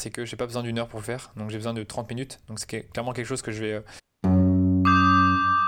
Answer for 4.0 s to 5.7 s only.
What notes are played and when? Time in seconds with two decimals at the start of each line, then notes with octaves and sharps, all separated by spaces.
4.24 F#2
4.85 D6 D#6 G6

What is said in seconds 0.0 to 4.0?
c'est que j'ai pas besoin d'une heure pour le faire, donc j'ai besoin de 30 minutes. Donc c'est clairement quelque chose que je vais, euh,